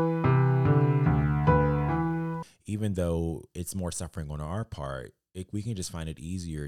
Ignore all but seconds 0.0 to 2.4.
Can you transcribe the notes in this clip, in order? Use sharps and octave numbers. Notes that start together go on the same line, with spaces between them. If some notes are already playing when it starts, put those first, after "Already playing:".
Already playing: E3 B4
C3
D3
D2
D2 B4
E3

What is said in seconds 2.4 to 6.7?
Even though it's more suffering on our part it, we can just find it easier